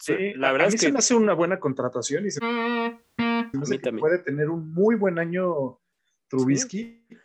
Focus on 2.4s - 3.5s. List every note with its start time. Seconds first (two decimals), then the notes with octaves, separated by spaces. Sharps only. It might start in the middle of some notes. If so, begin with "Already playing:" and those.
Already playing: A#3
3.19 A#3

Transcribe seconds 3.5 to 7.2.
me hace que puede tener un muy buen año Trubisky